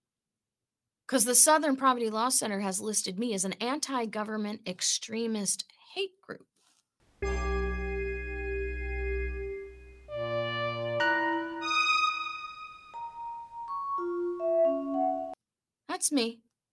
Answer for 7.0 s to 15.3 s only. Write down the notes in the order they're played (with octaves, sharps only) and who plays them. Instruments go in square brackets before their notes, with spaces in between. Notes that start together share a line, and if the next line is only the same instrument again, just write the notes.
[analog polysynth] B1 G4 G#6 C7 D#7
[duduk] A#2 [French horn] D5
[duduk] E4 [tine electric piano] A#5 F#6
[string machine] D#6
[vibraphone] A#5
C#6
F4
E5
C#4
F#5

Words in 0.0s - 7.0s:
Because the Southern Poverty Law Center has listed me as an anti government extremist hate group.